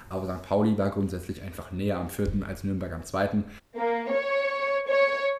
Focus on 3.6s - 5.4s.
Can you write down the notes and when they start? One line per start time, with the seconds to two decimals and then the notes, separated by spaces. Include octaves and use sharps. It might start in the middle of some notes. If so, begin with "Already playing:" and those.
3.78 A#3
4.13 C#5
4.89 C#5